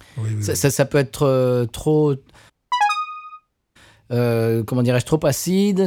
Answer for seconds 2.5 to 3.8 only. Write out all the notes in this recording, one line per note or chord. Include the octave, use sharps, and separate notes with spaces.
B5
G#5
D#6